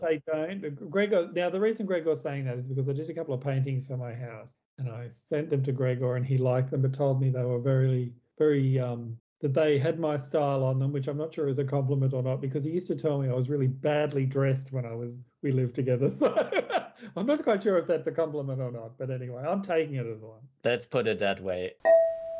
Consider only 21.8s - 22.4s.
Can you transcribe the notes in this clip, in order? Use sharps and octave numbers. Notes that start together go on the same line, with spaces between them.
E5